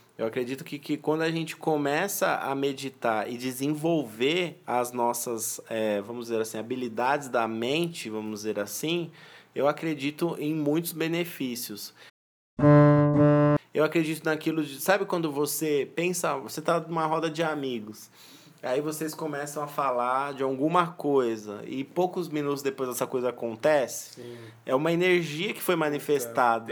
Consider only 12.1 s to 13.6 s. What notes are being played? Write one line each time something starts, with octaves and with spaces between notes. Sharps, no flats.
D3
D3